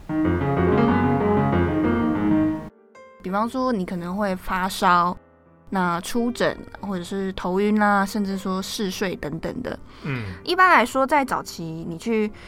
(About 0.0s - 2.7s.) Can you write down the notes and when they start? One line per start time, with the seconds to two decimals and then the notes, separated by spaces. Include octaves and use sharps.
0.09 D#3
0.25 F2
0.41 C#3
0.56 F2 F#4
0.67 G#3
0.72 C#3
0.78 A#3
0.88 F#2 B3
1.04 C#3
1.20 F#2 G#3
1.37 C#3
1.52 F2
1.68 D#3
1.83 F2 A#3
2.00 D#3
2.15 G#2
2.31 D#3